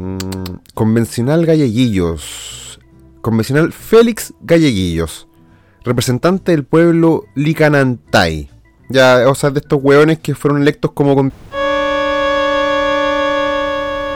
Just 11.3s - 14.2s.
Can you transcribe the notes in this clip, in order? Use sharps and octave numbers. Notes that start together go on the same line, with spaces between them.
D4 C#5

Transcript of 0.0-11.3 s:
convencional Galleguillos. Convencional Félix Galleguillos representante del pueblo Licanantay. Ya, o sea, de estos hueones que fueron electos como con